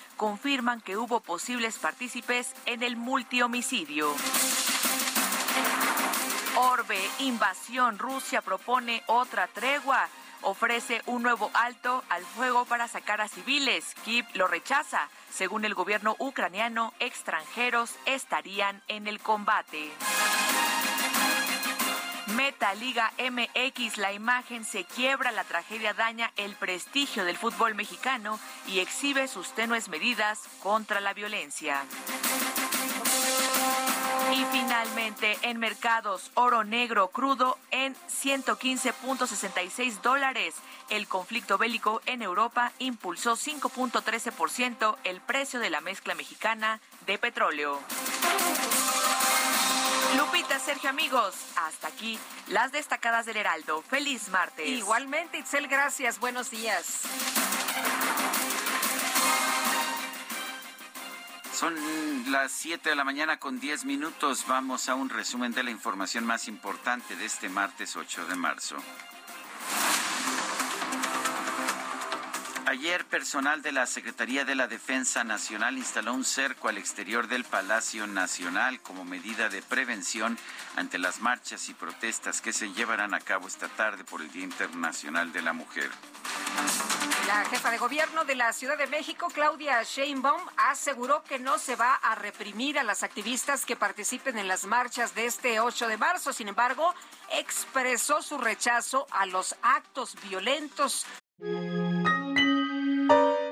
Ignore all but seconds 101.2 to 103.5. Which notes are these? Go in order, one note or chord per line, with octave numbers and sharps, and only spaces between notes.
F3 G#4 G#6
C#4 D#6 A#6
C#4 G6 B6 F#7
B4 D5 A#5